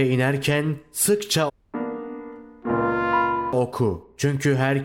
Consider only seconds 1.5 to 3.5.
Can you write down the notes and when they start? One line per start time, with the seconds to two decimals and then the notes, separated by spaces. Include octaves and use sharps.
1.74 A#3 B3 D4
2.65 C#2 A#2 A#3 F4
3.13 B5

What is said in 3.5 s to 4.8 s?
oku. Çünkü her